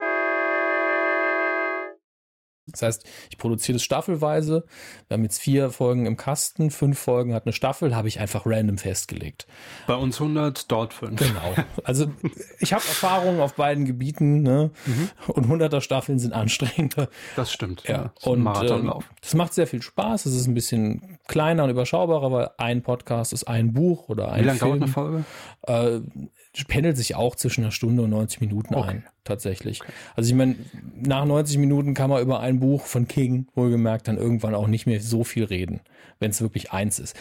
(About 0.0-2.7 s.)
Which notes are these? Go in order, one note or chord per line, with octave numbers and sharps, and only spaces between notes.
E4 F#4 G#4 C5 D5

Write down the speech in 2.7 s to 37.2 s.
Das heißt, ich produziere das staffelweise. Wir haben jetzt vier Folgen im Kasten, fünf Folgen hat eine Staffel, habe ich einfach random festgelegt. Bei uns 100, dort 5. Genau. Also ich habe Erfahrungen auf beiden Gebieten ne? Mhm. und 100er Staffeln sind anstrengender. Das stimmt. Ja. So und. Ähm, das macht sehr viel Spaß. Es ist ein bisschen kleiner und überschaubarer, weil ein Podcast ist ein Buch oder ein Wie lange dauert eine Folge? Äh, pendelt sich auch zwischen einer Stunde und 90 Minuten okay. ein, tatsächlich. Okay. Also ich meine, nach 90 Minuten kann man über ein Buch von King, wohlgemerkt, dann irgendwann auch nicht mehr so viel reden, wenn es wirklich eins ist.